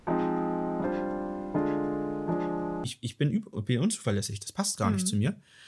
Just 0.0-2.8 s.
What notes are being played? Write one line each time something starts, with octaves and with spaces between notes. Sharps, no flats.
F3 G#3 C4 D#4
G3 D4 F4 C5
D3 G#3 D4 F4
F3 G#3 D4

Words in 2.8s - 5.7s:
ich, ich bin, bin unzuverlässig. Das passt gar nicht zu mir.